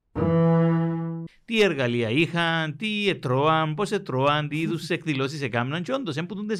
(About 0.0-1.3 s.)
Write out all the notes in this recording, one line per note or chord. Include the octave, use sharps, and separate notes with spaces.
E3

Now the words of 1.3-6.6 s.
τι εργαλεία είχαν, τι ετρώαν, πώς ετρώαν, τι είδους εκδηλώσεις έκαναν και όντως έμπутουν τις